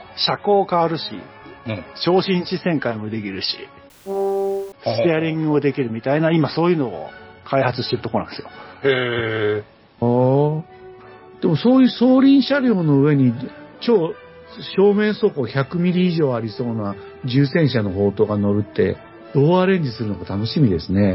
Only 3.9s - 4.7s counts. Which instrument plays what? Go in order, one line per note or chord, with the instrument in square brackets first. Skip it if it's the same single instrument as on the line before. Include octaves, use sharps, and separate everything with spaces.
[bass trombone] G3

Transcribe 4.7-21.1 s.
ステアリングもできるみたいな、今そういうのを開発してるところなんですよ。へえ。ああ。でもそういう総輪車両の上に超 正面走行100ミリ以上ありそうな 重戦車の砲塔が乗るって、どうアレンジするのか楽しみですね。